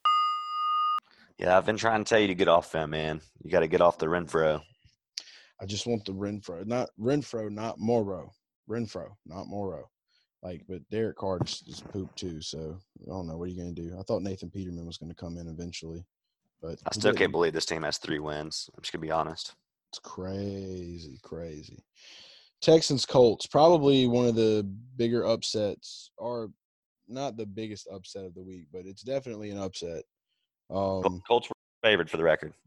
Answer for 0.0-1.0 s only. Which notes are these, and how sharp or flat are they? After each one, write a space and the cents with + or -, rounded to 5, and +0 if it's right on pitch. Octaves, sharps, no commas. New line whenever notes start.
D#6 -20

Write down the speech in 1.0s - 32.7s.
Yeah, I've been trying to tell you to get off him, man. You got to get off the Renfrow. I just want the Renfrow, not Renfrow, not Moreau. Renfrow, not Moreau. Like, but Derek Carr just, just pooped too. So I don't know what are you going to do. I thought Nathan Peterman was going to come in eventually, but I still can't believe this team has three wins. I'm just gonna be honest. It's crazy, crazy. Texans Colts, probably one of the bigger upsets, or not the biggest upset of the week, but it's definitely an upset. Um, Colts were favored for the record.